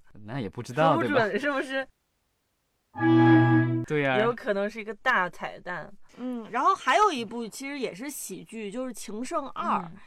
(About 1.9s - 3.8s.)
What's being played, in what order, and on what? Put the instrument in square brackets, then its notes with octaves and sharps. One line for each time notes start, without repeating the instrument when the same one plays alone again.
[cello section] B2 E4 [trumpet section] G3 G#5